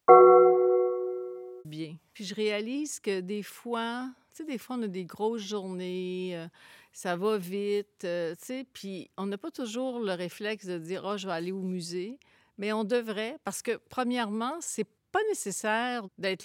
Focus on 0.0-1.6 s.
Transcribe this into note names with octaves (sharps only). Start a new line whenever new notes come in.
F#4 B4 F#5 C#6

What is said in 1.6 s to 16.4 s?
bien. Puis je réalise que des fois, tu sais, des fois, on a des grosses journées, euh, ça va vite, euh, tu sais, puis on n'a pas toujours le réflexe de dire, oh, je vais aller au musée. Mais on devrait, parce que, premièrement, c'est pas nécessaire d'être